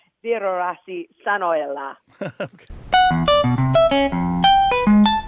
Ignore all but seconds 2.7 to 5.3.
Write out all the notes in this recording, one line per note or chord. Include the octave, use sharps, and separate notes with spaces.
F#5
E2
D5
B2
C3
E5
C#4
F2
G5
B4
G#3
A5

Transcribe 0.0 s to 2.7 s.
virorasi sanoilla. okay.